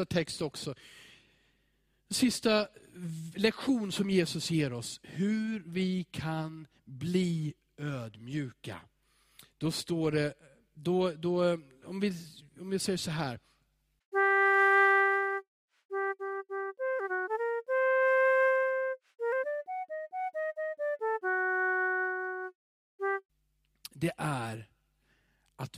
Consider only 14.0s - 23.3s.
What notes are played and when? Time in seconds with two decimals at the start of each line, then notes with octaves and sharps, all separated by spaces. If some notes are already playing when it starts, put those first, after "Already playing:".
14.13 G4
15.91 G4
16.20 G4
16.49 G4
16.79 C5
17.00 G4
17.09 F#4
17.29 A4
17.38 A#4
17.68 C5
19.20 A#4
19.32 C5
19.45 D5
19.67 F#5
19.90 D#5
20.12 F#5
20.34 D#5
20.57 D#5
20.79 D5
21.00 A4
21.22 F#4
23.00 G4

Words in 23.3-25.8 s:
det är att